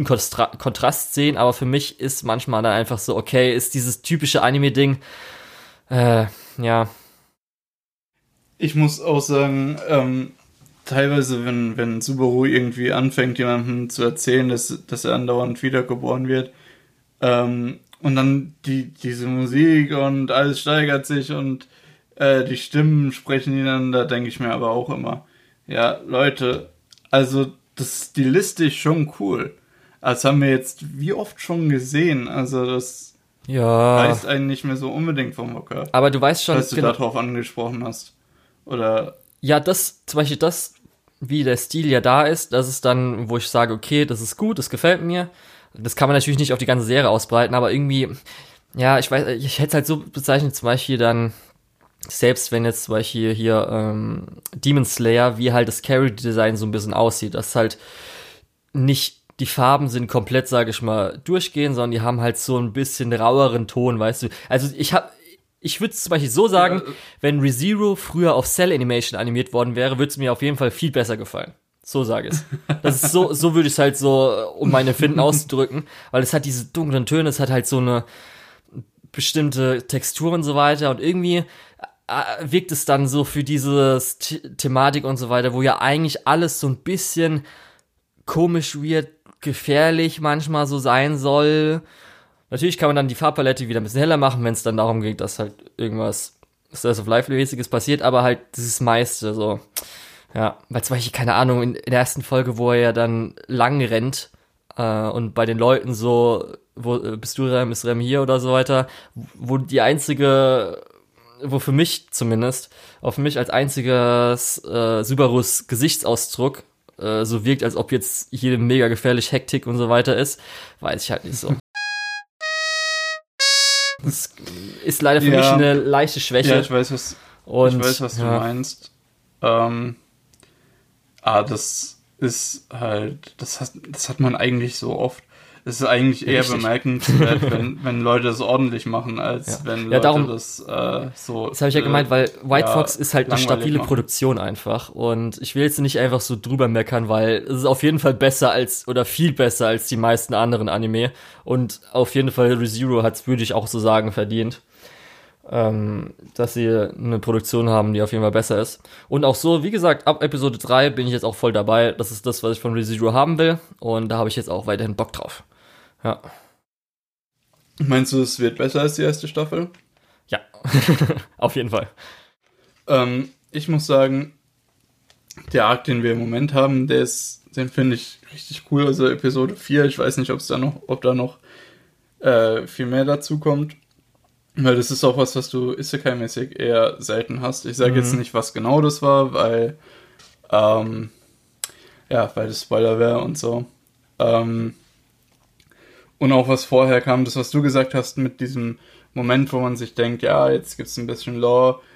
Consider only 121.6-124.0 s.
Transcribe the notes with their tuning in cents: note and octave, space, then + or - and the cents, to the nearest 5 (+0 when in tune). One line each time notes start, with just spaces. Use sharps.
G#5 -10
D#5 +30
C#5 +5